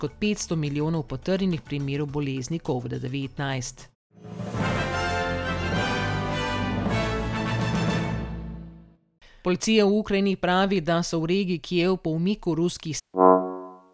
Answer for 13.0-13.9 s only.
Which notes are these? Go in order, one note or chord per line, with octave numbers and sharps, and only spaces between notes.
F#2